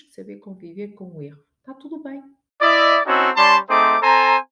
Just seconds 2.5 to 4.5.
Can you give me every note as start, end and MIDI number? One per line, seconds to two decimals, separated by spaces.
2.61 2.97 64
2.61 2.97 74
2.61 2.97 75
3.05 3.28 60
3.05 3.28 61
3.05 3.28 63
3.05 3.28 64
3.05 3.28 66
3.05 3.28 69
3.36 3.56 55
3.36 3.56 61
3.36 3.56 74
3.36 3.56 81
3.36 3.56 84
3.68 3.96 57
3.68 3.96 60
3.68 3.96 63
3.68 3.96 68
3.68 3.96 72
3.68 3.96 86
4.02 4.36 60
4.02 4.36 69
4.02 4.36 72
4.02 4.36 80
4.02 4.36 82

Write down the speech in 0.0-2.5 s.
que saber conviver com o erro. Está tudo bem.